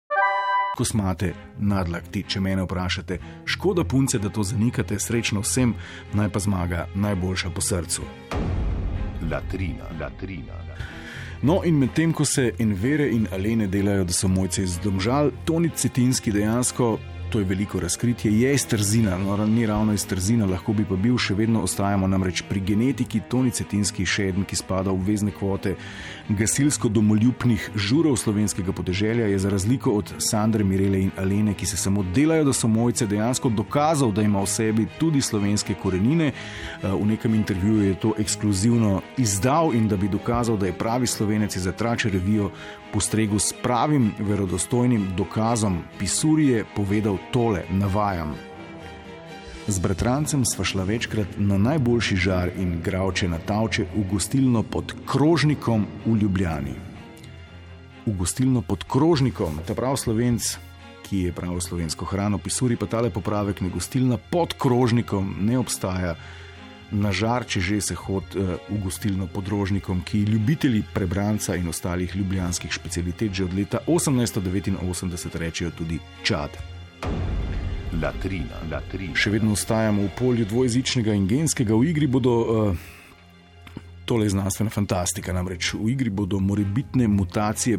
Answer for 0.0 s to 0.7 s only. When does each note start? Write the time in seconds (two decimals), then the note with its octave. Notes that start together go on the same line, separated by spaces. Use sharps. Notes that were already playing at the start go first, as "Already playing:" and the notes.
0.11 D5
0.16 G5
0.22 B5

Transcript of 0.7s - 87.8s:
kosmate nadlakti, če mene vprašate. Škoda punce, da to zanikate, srečno vsem, naj pa zmaga najboljša po srcu. Latrina, latrina. No, in medtem ko se Envere in Alene delajo, da so mojci iz Domžal, Toni Cetinski dejansko, to je veliko razkritje, je iz Trzina, no, ni ravno iz Trzina, lahko bi pa bil, še vedno ostajamo namreč pri genetiki. Toni Cetinski, še eden, ki spada v vezne kvote gasilsko-domoljubnih žurov slovenskega podeželja, je za razliko od Sandre, Mirele in Alene, ki se samo delajo, da so mojce, dejansko dokazal, da ima v sebi tudi slovenske korenine. Eh, V nekem intervjuju je to ekskluzivno izdal in da bi dokazal, da je pravi slovenec, za trače revijo postregel s pravim verodostojnim dokazom. Pisurije povedal tole: Navajam. Z bratrancem sva šla večkrat na najboljši žar in gravče na tavče v gostilno pod krožnikom v Ljubljani. V gostilno pod krožnikom, ta prav slovenc, ki je prav slovensko hrano, pisuri pa tale popravek, ne gostilna pod krožnikom ne obstaja. Na žar, če že se hod uh, v gostilno pod rožnikom, ki ljubitelji prebranca in ostalih ljubljanskih specialitet že od leta 1889 rečejo tudi čad. Latrina, latrina. Še vedno ostajamo v polju dvojezičnega in genskega. V igri bodo, uh, tole je znanstvena fantastika, namreč v igri bodo morebitne mutacije